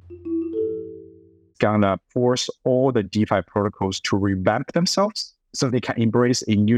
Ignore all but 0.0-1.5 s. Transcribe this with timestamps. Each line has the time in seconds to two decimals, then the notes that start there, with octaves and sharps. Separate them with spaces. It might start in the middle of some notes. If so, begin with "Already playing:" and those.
Already playing: F2
0.10 F4
0.25 E4
0.42 F4
0.53 A4
0.57 G2 F3 G4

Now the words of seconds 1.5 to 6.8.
gonna force all the DeFi protocols to revamp themselves so they can embrace a new